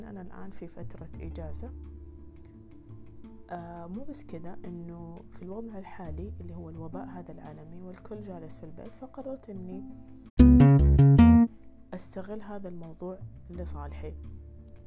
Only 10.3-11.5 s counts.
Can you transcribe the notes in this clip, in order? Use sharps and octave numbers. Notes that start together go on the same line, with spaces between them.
C#2 B3
C#3
C#2
C#3
E2 A#3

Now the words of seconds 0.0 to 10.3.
أنا الآن في فترة إجازة. آه مو بس كذا إنه في الوضع الحالي اللي هو الوباء هذا العالمي والكل جالس في البيت فقررت إني